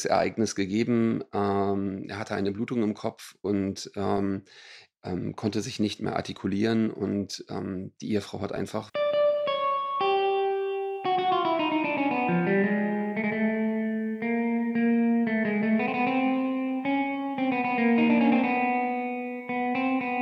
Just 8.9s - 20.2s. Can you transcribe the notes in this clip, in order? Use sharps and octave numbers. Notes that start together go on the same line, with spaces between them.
D5
D5
C#5
G4
F#4
F#4
F4
E4
D#4
D#4
D4
C#4
B3
F3
G3
G#3
A3
G#3
A3
A#3
A#3
A3
G#3
A3
B3
C4
B3
C4
C#4
C4
B3
B3
A#3
D#4
D4
C#4
C4
B3
B3
C4
B3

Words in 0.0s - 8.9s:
Ereignis gegeben. Ähm, er hatte eine Blutung im Kopf und ähm, ähm, konnte sich nicht mehr artikulieren. Und ähm, die Ehefrau hat einfach,